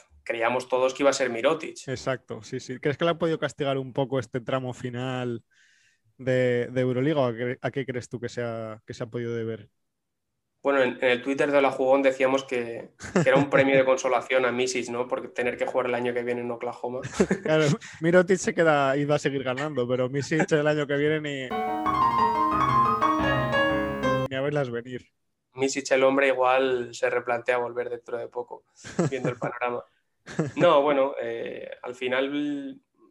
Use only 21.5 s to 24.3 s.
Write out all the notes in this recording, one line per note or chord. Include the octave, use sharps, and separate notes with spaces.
A3 F#5
D#4
C2 C#6
C6
A#2 A#5
C6
A3 A#5
D#4 C6
C2 D#6
C#6
A#2 C6
A3 D#6
D#4 C#6
C2 C#5
D#5
A#2
D#3 C#5
C#2
C#2
C3 C5